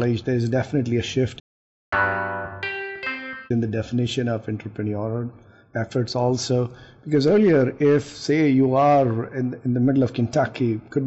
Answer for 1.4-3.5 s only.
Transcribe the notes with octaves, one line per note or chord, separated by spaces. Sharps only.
G2 F#3 G3 B3
G4
C4 C5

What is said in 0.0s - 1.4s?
age, there is definitely a shift